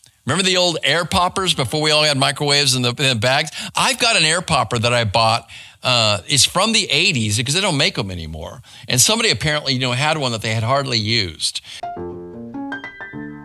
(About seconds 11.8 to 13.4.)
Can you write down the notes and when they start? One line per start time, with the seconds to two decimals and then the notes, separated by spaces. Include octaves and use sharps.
11.83 F5
11.97 F2
12.12 F2
12.33 A#2
12.54 C#4
12.72 G6
12.84 B6
13.01 A6
13.13 D2